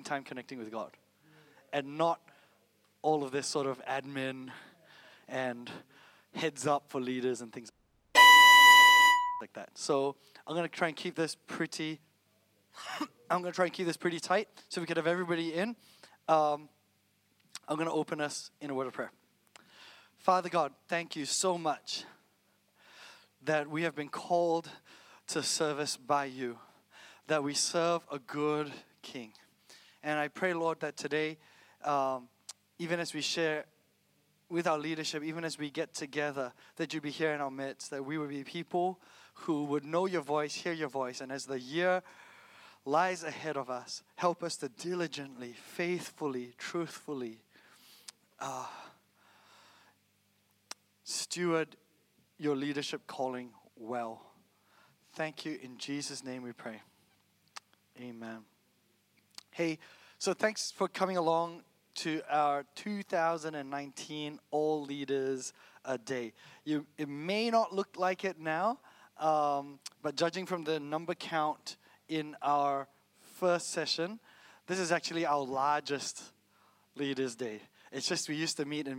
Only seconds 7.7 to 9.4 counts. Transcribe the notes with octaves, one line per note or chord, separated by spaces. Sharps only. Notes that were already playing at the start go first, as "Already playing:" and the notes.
B5